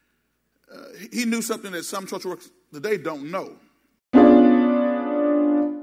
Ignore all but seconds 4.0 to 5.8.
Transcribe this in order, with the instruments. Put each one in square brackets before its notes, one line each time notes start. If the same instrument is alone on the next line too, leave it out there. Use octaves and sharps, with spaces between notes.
[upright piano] B3 C#4 D4 F4 G#4 D5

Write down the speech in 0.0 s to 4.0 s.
uh, he knew something that some church workers today don't know,